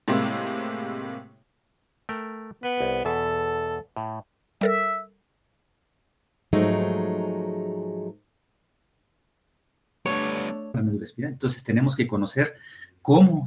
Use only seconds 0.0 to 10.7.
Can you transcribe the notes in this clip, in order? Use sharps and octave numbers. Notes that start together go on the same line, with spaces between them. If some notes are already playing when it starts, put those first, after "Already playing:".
A2 C3 G#3 A#3 C4 E4
A3 A#4 G5
B3 B4
C2
E2 B2 A4 E5
A2
G3 A4 A#4 E5
G#2 F3 F#3 G#3 A3 D#4
G3 A3 B3 D4 C#5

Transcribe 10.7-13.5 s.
la médula espinal. Entonces tenemos que conocer cómo